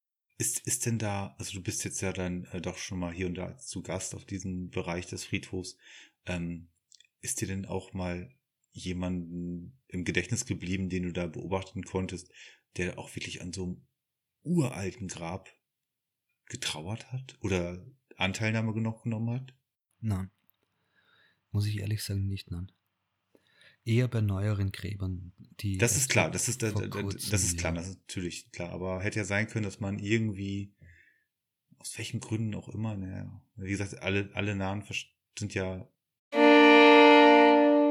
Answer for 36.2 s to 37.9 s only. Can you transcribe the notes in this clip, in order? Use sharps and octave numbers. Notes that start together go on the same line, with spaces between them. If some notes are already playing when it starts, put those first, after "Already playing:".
A#3 D4